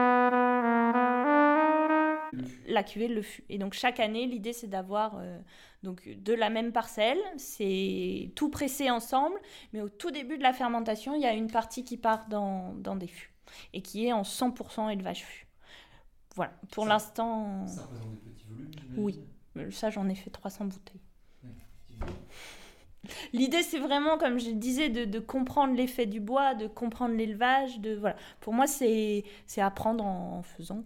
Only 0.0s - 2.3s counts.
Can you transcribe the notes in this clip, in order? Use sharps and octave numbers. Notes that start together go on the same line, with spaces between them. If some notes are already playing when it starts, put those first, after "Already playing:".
Already playing: B3
B3
A#3
B3
D4
D#4
D#4